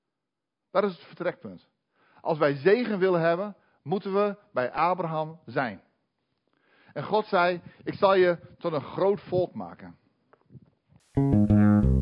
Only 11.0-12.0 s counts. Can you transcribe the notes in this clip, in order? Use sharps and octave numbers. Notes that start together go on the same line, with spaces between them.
C#3
G#2
G#2
C2